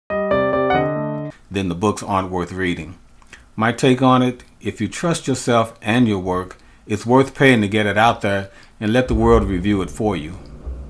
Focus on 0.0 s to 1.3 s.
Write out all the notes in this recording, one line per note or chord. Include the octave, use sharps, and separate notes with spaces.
G3 D#5
C3 D5
C3 D5
F#5
D3 D#5
A3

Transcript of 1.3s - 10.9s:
then the books aren't worth reading. My take on it if you trust yourself and your work, it's worth paying to get it out there and let the world review it for you.